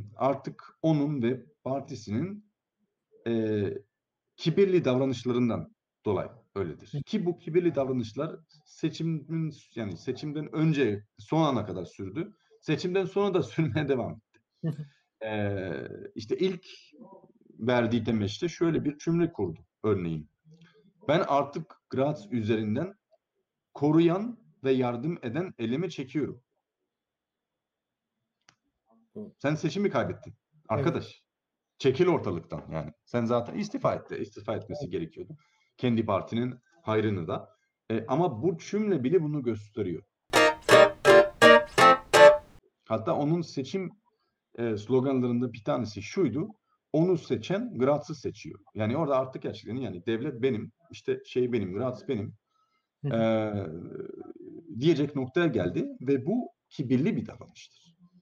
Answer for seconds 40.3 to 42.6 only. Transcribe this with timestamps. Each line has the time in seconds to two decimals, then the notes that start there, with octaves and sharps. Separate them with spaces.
40.33 F3 A#3 D#4
40.69 A2 G3 A#3 D#4
41.05 D3 G3 A#3 F4
41.42 A#3 D#4 A#4 D5
41.78 F3 A3 C4
42.14 D3 F3 A3 D4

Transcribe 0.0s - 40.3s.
artık onun ve partisinin e, kibirli davranışlarından dolayı öyledir. Ki bu kibirli davranışlar seçimin yani seçimden önce son ana kadar sürdü. Seçimden sonra da sürmeye devam etti. Ee, işte ilk verdiği demeçte şöyle bir cümle kurdu örneğin. Ben artık Graz üzerinden koruyan ve yardım eden elime çekiyorum. Sen seçimi kaybettin. Arkadaş. Çekil ortalıktan yani. Sen zaten istifa etti. İstifa etmesi gerekiyordu. Kendi partinin hayrını da. E, ama bu cümle bile bunu gösteriyor.